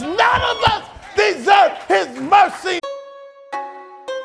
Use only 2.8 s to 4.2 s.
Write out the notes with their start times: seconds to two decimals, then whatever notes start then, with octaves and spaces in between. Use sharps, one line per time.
2.83 C#5
3.52 C#4 F#4
4.08 C5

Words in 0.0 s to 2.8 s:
None of us deserve his mercy.